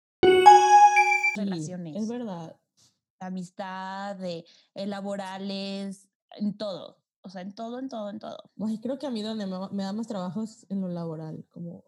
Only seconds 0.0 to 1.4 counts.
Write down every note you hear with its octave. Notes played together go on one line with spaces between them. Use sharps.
F#4
G#5
D7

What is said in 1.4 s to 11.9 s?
Sí, relaciones, Es verdad. de amistad, de eh, laborales, en todo. O sea, en todo, en todo, en todo. Ay, creo que a mí donde me, me da más trabajo es en lo laboral, como,